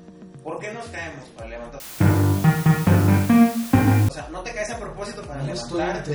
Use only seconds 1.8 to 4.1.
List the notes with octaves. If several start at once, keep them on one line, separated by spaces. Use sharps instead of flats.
G2 D3 D#3
D#3
D#3
G2 D3 F3
G3
A#3
G#2 C4
C4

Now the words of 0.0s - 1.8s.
¿Por qué nos caemos para levantar?